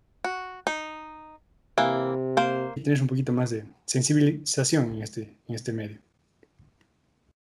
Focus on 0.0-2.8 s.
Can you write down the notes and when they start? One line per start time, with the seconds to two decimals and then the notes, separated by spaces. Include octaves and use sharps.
0.24 F#4
0.67 D#4
1.78 C3 E3 A#3
2.37 A#3 C5